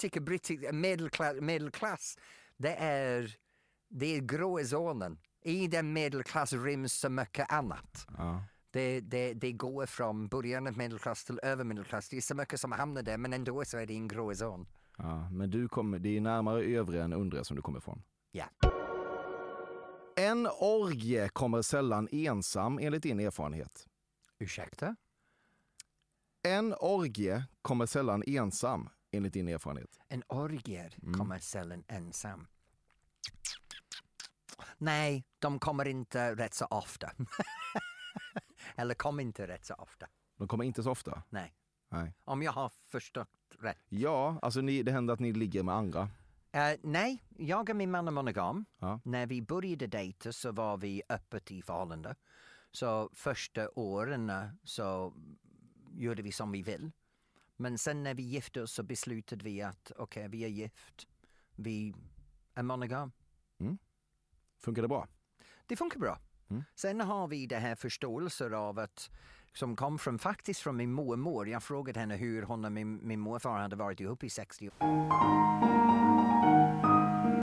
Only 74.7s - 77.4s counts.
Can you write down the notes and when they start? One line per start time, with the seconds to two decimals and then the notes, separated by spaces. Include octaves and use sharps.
74.81 D#3 G#5
75.11 C6
75.21 G#2 A#5
75.62 A#3 A#5
75.89 A#5
76.03 G#2
76.18 A#5
76.31 G#5
76.43 D#3 F#5
76.83 G#2 D#6
77.24 A#3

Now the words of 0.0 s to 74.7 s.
tycker brittisk medelklass, medelklass, det är, det är grå zonen. I den medelklass ryms så mycket annat. Ja. Det, det, det går från början av medelklass till övermedelklass. Det är så mycket som hamnar där men ändå så är det en grå zon. Ja, men du kommer, det är närmare övre än undre som du kommer ifrån. Ja. En orgie kommer sällan ensam enligt din erfarenhet. Ursäkta? En orgie kommer sällan ensam enligt din erfarenhet. En orgier kommer sällan ensam. Nej, de kommer inte rätt så ofta. Eller kom inte rätt så ofta. De kommer inte så ofta. Nej. Nej. Om jag har förstått rätt. Ja, alltså ni, det händer att ni ligger med andra. Eh, nej, jag och min man är monogam. Ja. När vi började dejta så var vi öppet i förhållande. Så första åren så gjorde vi som vi vill. Men sen när vi gifte oss så beslutade vi att okej, vi är gift. Vi är monogam. Funkar det bra? Det funkar bra. Mm. Sen har vi det här förståelsen av att som kom från faktiskt från min mormor. Jag frågade henne hur hon och min, min morfar hade varit ihop i 60